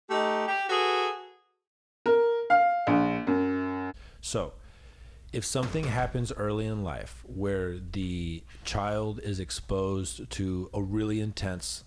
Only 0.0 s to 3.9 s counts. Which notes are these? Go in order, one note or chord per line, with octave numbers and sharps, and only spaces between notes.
A3 D#4 G4
G4
F#4 G#4 A4 B4
A#4
F5
A#1
F#2